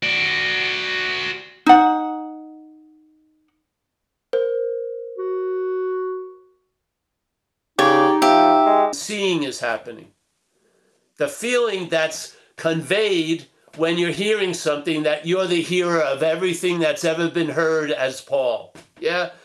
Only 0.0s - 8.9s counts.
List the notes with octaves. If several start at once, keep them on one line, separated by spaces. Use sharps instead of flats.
F#4 D5
D#4 F#5
A#4 C5
F#4
C#3 D#4 G4 C#5 D5
F3 G4 E5
G#3